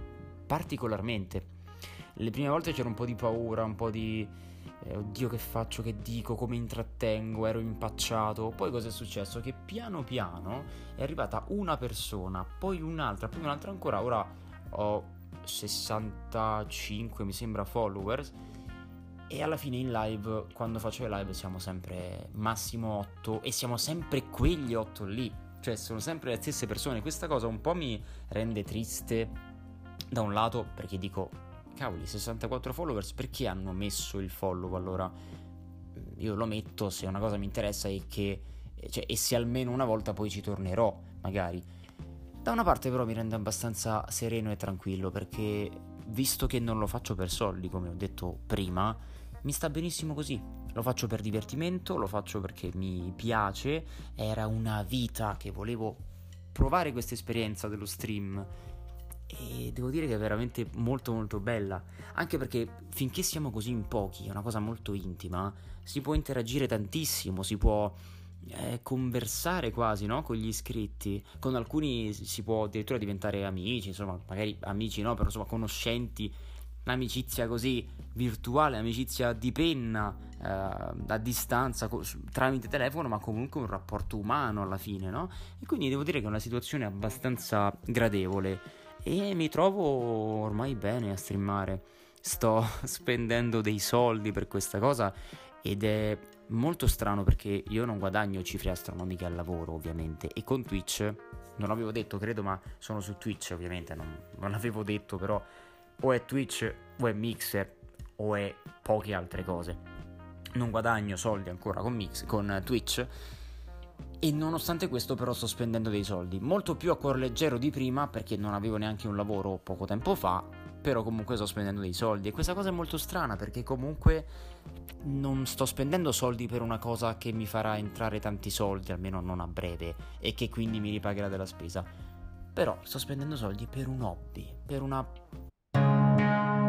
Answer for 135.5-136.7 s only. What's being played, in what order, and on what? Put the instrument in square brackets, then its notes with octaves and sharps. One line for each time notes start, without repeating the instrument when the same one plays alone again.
[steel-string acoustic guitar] C#3 [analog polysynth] G#3
[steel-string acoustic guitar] C#3 [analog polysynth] G#3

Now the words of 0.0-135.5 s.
particolarmente. Le prime volte c'era un po' di paura, un po' di eh, oddio che faccio, che dico, come intrattengo, ero impacciato. Poi cosa è successo? Che piano piano è arrivata una persona, poi un'altra, poi un'altra ancora. Ora ho 65 mi sembra followers e alla fine in live quando faccio le live siamo sempre massimo 8 e siamo sempre quegli 8 lì cioè sono sempre le stesse persone questa cosa un po' mi rende triste da un lato perché dico cavoli 64 followers perché hanno messo il follow allora? Io lo metto se una cosa mi interessa e che cioè, e se almeno una volta poi ci tornerò magari. Da una parte però mi rende abbastanza sereno e tranquillo perché visto che non lo faccio per soldi, come ho detto prima, mi sta benissimo così. Lo faccio per divertimento, lo faccio perché mi piace, era una vita che volevo provare questa esperienza dello stream e devo dire che è veramente molto molto bella, anche perché finché siamo così in pochi, è una cosa molto intima, si può interagire tantissimo, si può eh, conversare quasi no? con gli iscritti. Con alcuni si può addirittura diventare amici, insomma, magari amici no, però insomma conoscenti. Un'amicizia così virtuale, amicizia di penna, eh, a distanza, co- tramite telefono, ma comunque un rapporto umano alla fine, no? E quindi devo dire che è una situazione abbastanza gradevole e mi trovo ormai bene a streamare. Sto spendendo dei soldi per questa cosa ed è molto strano perché io non guadagno cifre astronomiche al lavoro ovviamente e con Twitch non avevo detto credo ma sono su Twitch ovviamente non, non avevo detto però o è Twitch o è Mixer o è poche altre cose non guadagno soldi ancora con, Mix, con Twitch e nonostante questo però sto spendendo dei soldi molto più a cuore leggero di prima perché non avevo neanche un lavoro poco tempo fa però comunque sto spendendo dei soldi e questa cosa è molto strana perché comunque non sto spendendo soldi per una cosa che mi farà entrare tanti soldi, almeno non a breve, e che quindi mi ripagherà della spesa. Però sto spendendo soldi per un hobby, per una...